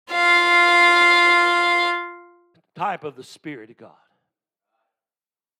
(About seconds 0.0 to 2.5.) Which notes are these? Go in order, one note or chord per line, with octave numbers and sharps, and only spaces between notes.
F4 F5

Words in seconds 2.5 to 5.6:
type of the Spirit of God.